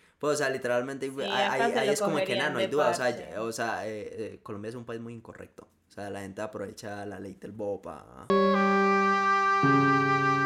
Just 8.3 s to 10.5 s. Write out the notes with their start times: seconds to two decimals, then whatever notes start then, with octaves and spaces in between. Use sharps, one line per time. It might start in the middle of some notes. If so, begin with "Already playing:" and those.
Already playing: G3 C#5
8.55 G4
9.63 C#3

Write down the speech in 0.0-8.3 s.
Pues, o sea, literalmente, Sí, ahí, acá ahí- se es como que nada, no hay duda. O sea, ya- o sea eh, eh, Colombia es un país muy incorrecto. O sea, la gente aprovecha la ley del bopa.